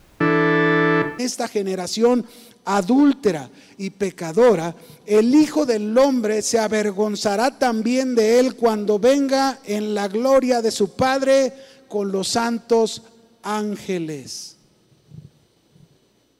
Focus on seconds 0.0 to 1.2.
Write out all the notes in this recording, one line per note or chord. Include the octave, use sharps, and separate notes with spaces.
E3 D4 A4